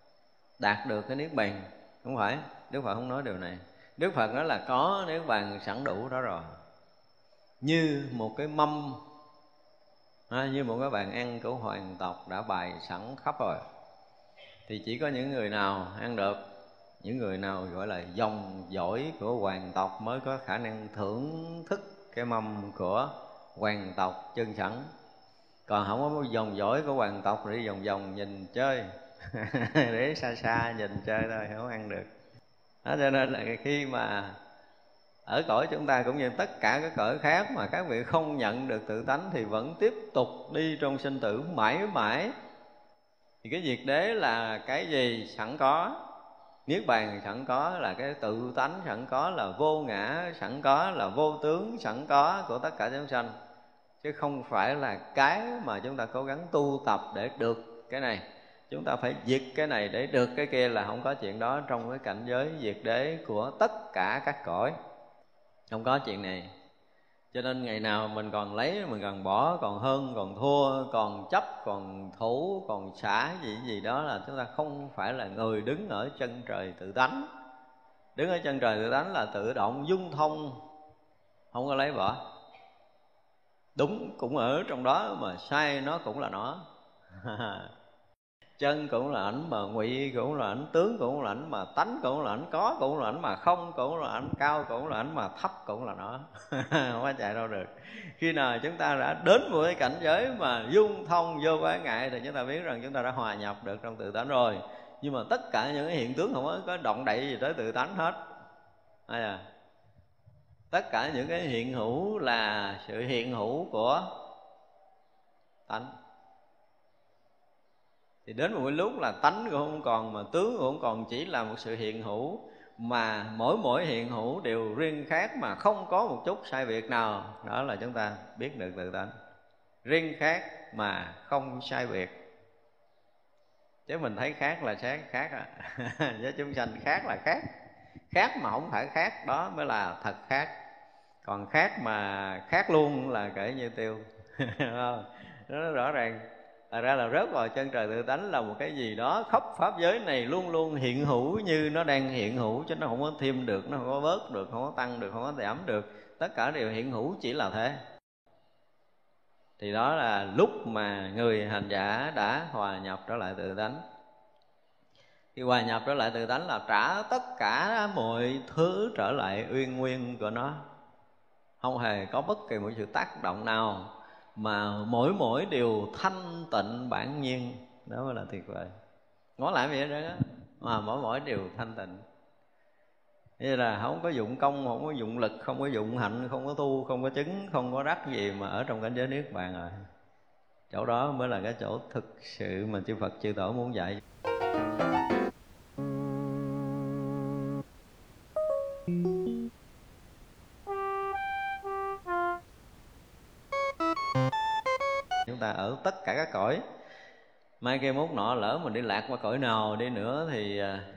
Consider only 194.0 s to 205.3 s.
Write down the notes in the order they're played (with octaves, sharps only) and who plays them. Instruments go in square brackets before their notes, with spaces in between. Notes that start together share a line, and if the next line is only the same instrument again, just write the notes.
[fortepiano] A#4 C5
F#4 A#4 F5
A2 D#4
E3 C4 E4 D5 F6
F#5 A5 A#5
G3 A3 B3 C4 F4 F#4
[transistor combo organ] C#3 G#3 C#4
[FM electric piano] D#5
C#5
F3
F#4
A#3
[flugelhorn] G4
G5
G4
F4
[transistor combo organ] C#5
E4
C#6
C3
A5
C5
C#5
F#5